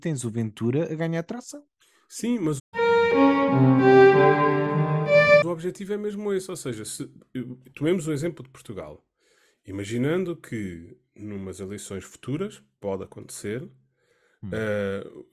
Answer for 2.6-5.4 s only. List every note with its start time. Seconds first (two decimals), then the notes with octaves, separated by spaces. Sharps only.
2.75 A#4
3.15 C#4
3.52 C3
3.82 G4
4.17 D3
4.72 D#3
5.09 D5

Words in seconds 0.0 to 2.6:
tens o Ventura a ganhar tração. sim, mas